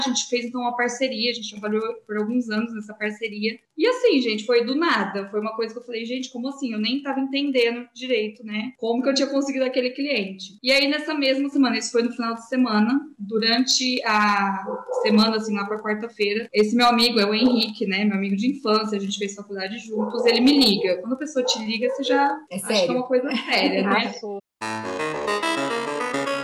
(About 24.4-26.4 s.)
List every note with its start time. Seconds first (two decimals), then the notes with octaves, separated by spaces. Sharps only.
24.61 A2
24.84 F#2
24.99 D#3
25.13 D2
25.27 G#3
25.42 E4
25.57 C#3
25.70 A#3
25.86 D3
25.99 B3
26.13 C#3
26.26 C#4